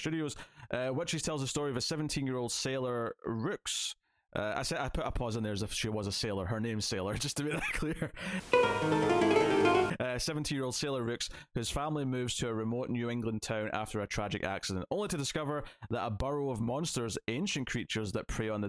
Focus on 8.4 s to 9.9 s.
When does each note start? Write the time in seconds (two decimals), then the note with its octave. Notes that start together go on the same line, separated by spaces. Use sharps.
8.53 B4
8.63 G#2 A#4
8.82 D#3
8.92 A4
9.02 G#2
9.09 F4
9.21 G#2 E4
9.31 G#4
9.36 D#3 A4
9.50 G4
9.60 G#2 F4
9.75 F#4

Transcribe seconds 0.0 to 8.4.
Studios. Uh, Witches tells the story of a 17 year old sailor, Rooks. Uh, I said I put a pause in there as if she was a sailor. Her name's Sailor, just to be that clear.